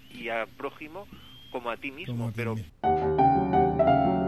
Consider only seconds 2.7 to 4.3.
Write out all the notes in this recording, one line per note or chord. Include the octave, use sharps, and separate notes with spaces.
D#2 F#5
D#2
C#3 G5
F#3
D#2 F#5
D#2
E5
C#3 F5
F#3